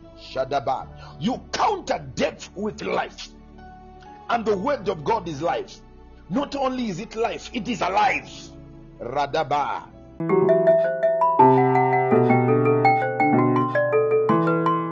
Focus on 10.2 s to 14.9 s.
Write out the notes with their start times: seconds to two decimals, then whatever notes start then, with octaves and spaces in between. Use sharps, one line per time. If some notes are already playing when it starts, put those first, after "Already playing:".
Already playing: E3
10.29 F#3 G4
10.42 E3
10.49 E5
10.67 E5
10.84 C5
11.03 E5
11.21 B5
11.39 C3 A5
11.58 F#5
11.75 F#5
11.93 F#5
12.11 B2 A4
12.30 B2 G5
12.48 D3 A4
12.65 A4
12.85 G5
13.02 C5
13.20 D3 G5
13.32 B2
13.38 F#4
13.56 C6
13.75 D5
13.93 A4
14.11 A4
14.29 E3 C6
14.47 B4
14.66 C6